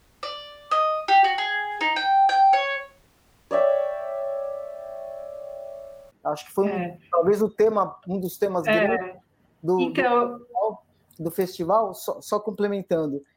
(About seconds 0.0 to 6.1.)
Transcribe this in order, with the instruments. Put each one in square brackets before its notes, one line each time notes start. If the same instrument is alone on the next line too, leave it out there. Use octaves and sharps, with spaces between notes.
[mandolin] D5
D#5
G4
F#4
G#4
D#4
G5
G5
C#5
[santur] C#5 D5 E5 G5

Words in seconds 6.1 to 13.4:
Acho que foi é. um, talvez o tema, um dos temas é. do, então... do, do festival, só, só complementando.